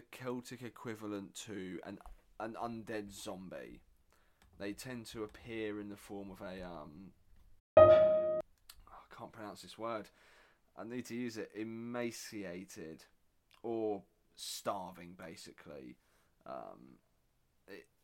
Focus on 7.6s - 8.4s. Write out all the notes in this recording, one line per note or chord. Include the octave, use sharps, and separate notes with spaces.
D#5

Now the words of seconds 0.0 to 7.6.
Celtic equivalent to an an undead zombie. They tend to appear in the form of a um,